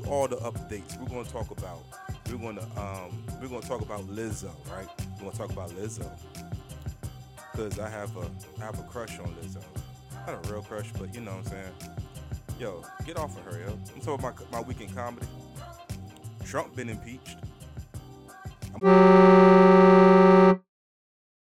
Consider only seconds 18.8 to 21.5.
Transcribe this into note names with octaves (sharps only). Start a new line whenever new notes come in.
F#3 G4